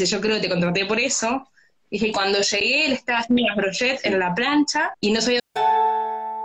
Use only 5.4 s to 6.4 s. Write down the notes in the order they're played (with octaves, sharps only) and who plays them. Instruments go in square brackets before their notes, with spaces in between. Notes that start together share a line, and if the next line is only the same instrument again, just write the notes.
[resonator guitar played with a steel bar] A3 A4 F#5 G#5 A5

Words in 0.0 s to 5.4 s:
yo creo que te contraté por eso, Dije, cuando llegué, él estaba haciendo las brochettes en la plancha y no se había